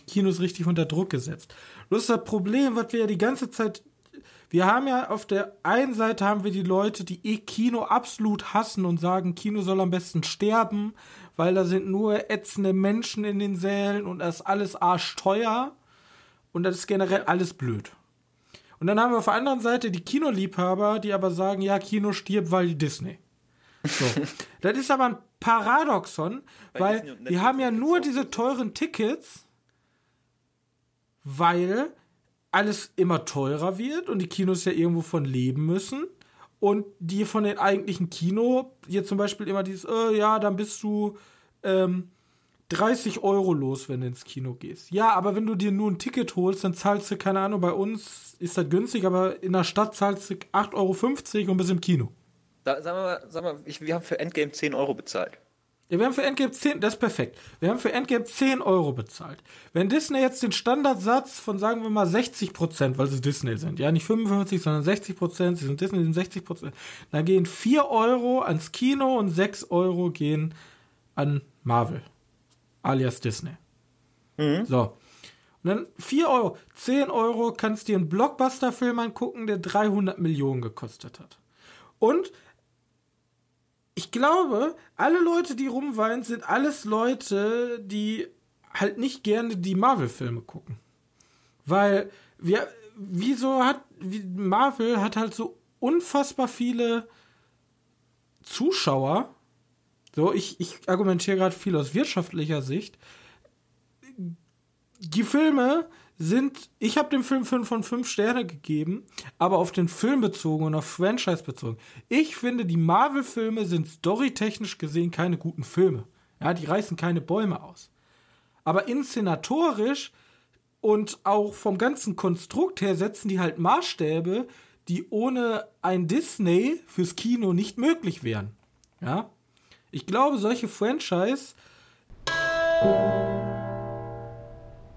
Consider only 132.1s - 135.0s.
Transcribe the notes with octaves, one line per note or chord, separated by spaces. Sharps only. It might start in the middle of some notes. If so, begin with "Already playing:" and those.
E4
A#2 G3